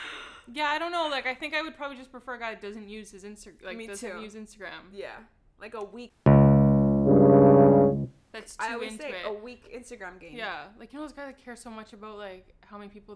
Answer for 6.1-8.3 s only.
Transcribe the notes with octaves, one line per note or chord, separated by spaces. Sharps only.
C#2
G2 C#3